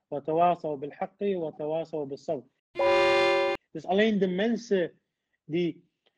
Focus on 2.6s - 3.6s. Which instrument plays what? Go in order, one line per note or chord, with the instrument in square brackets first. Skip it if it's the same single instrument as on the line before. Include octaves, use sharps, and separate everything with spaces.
[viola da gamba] F4 G4 [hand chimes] C#5 G5 B5